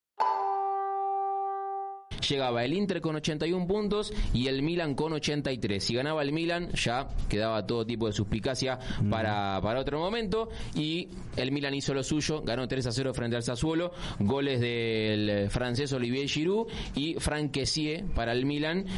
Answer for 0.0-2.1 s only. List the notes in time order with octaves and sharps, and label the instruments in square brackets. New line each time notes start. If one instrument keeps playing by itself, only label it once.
[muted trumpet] G4 [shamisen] A5 B5